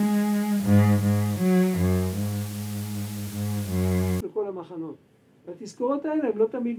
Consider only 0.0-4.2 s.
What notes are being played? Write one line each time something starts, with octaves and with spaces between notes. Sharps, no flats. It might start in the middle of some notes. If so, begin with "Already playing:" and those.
Already playing: G#3
G#2
G#2
F#3
F#2
G#2
G#2
G#2
F#2